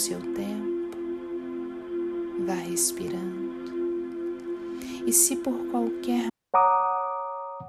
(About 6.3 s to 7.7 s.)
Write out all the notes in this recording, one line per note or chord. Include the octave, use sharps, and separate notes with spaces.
C#5 F#5 A#5 D6 D#6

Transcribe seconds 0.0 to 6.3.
seu tempo, vá respirando. E se por qualquer